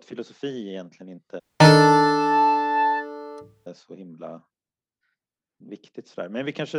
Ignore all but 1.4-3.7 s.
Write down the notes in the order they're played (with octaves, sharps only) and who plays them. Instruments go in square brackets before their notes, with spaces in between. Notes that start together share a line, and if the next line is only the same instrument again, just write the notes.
[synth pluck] D#3 [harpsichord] D4 A4 [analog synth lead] A5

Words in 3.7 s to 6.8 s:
är så himla viktigt sådär. Men vi kanske,